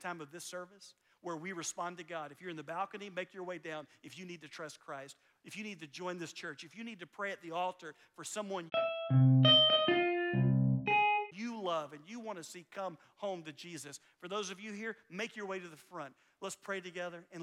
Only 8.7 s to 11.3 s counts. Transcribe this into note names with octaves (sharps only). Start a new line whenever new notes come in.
E5
C3
D#5
D#5
F4
C2
G#4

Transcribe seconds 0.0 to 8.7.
time of this service where we respond to God. If you're in the balcony, make your way down if you need to trust Christ. If you need to join this church, if you need to pray at the altar for someone